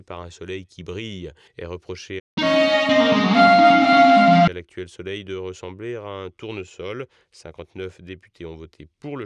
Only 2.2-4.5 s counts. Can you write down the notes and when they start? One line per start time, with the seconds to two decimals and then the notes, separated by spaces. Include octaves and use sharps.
2.38 D#4
2.43 C#4 D#5
2.89 C4
3.00 A#3
3.12 G#3
3.24 F#3
3.35 C#4 F5
3.47 C#4
3.59 D#4
3.70 C#4
3.81 C4 F5
3.93 C#4
4.05 C4
4.16 G#3
4.28 F3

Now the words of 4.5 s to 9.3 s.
à l'actuel soleil de ressembler à un tournesol. 59 députés ont voté pour le